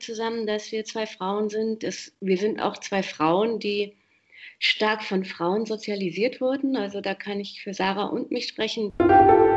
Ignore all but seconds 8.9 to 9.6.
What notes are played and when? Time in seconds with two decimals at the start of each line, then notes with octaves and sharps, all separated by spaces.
9.00 F4
9.09 G4
9.20 G4
9.29 A4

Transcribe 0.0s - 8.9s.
zusammen, dass wir zwei Frauen sind. Es, wir sind auch zwei Frauen, die stark von Frauen sozialisiert wurden. Also da kann ich für Sarah und mich sprechen,